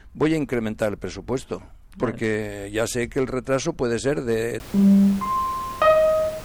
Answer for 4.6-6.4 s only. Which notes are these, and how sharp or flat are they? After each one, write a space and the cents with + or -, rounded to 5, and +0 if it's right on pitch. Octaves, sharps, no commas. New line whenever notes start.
G3 +15
C6 +5
D#5 +15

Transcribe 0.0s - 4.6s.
voy a incrementar el presupuesto, porque ya sé que el retraso puede ser de